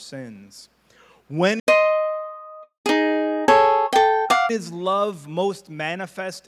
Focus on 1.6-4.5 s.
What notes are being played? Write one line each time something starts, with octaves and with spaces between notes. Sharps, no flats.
D#5 C6
D#4 G#4
G#4 A4 C#5
A4 G5
F5 F#5 D6